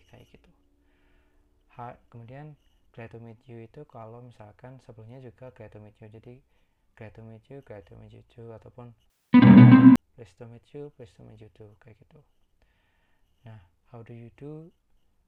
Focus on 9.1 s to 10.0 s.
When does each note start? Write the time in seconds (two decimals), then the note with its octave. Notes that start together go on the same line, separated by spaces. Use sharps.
9.34 B3
9.42 B2 G3 A#3 C4
9.57 B3
9.72 C4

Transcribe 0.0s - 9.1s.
kayak gitu. Ha, kemudian glad to meet you itu kalau misalkan sebelumnya juga glad to meet you. Jadi glad to meet you glad to meet you too ataupun